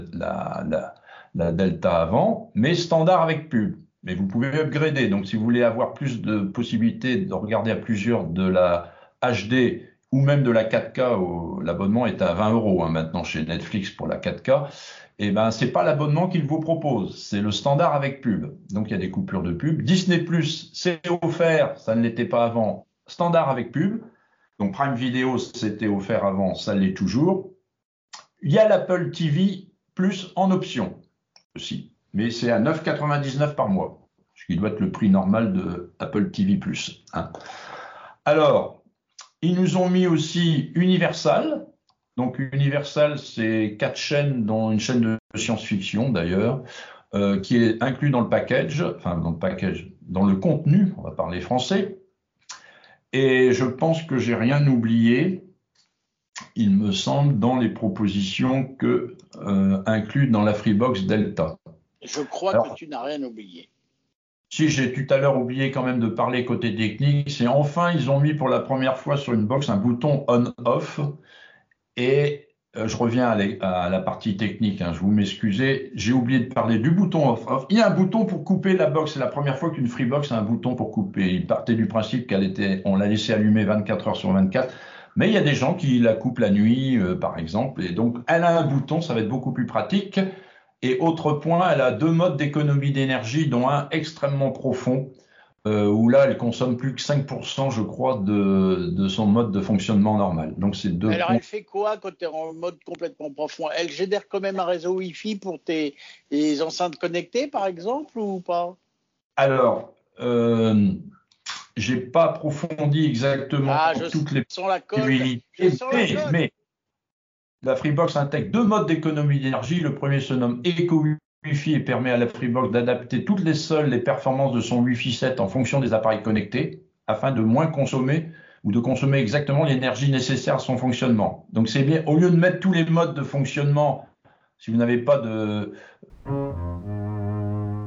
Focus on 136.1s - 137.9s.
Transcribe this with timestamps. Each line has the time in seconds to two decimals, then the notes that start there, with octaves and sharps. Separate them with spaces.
136.26 C#3
136.54 F2
136.83 G#2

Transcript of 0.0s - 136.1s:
la, la, Delta avant, mais standard avec pub. Mais vous pouvez upgrader. Donc, si vous voulez avoir plus de possibilités de regarder à plusieurs de la HD ou même de la 4K, l'abonnement est à 20 euros hein, maintenant chez Netflix pour la 4K. Et eh ben, c'est pas l'abonnement qu'il vous propose, c'est le standard avec pub. Donc, il y a des coupures de pub. Disney Plus, c'est offert, ça ne l'était pas avant. Standard avec pub. Donc Prime Video, c'était offert avant, ça l'est toujours. Il y a l'Apple TV Plus en option aussi, mais c'est à 9,99 par mois, ce qui doit être le prix normal de Apple TV Plus. Hein. Alors, ils nous ont mis aussi Universal. Donc Universal, c'est quatre chaînes, dont une chaîne de science-fiction d'ailleurs, euh, qui est inclus dans le package, enfin dans le package, dans le contenu, on va parler français. Et je pense que j'ai rien oublié, il me semble, dans les propositions que euh, incluses dans la Freebox Delta. Je crois que tu n'as rien oublié. Si j'ai tout à l'heure oublié quand même de parler côté technique, c'est enfin ils ont mis pour la première fois sur une box un bouton on/off et euh, je reviens à, la partie technique, hein, je vous m'excusez, j'ai oublié de parler du bouton off-off. Il y a un bouton pour couper la box, c'est la première fois qu'une Freebox a un bouton pour couper. Il partait du principe qu'elle était, on l'a laissé allumer 24 heures sur 24, mais il y a des gens qui la coupent la nuit, euh, par exemple, et donc elle a un bouton, ça va être beaucoup plus pratique. Et autre point, elle a deux modes d'économie d'énergie, dont un extrêmement profond, euh, où là, elle consomme plus que 5%, je crois, de, de, son mode de fonctionnement normal. Donc, c'est deux. Alors, elle fait quoi quand tu es en mode complètement profond? Elle génère quand même un réseau Wi-Fi pour tes, enceintes connectées, par exemple, ou pas? Alors, euh, j'ai pas approfondi exactement ah, toutes les possibilités, mais, mais, la Freebox intègre deux modes d'économie d'énergie. Le premier se nomme Eco Wi-Fi et permet à la Freebox d'adapter toutes les seules les performances de son Wi-Fi 7 en fonction des appareils connectés afin de moins consommer ou de consommer exactement l'énergie nécessaire à son fonctionnement. Donc c'est bien, au lieu de mettre tous les modes de fonctionnement, si vous n'avez pas de,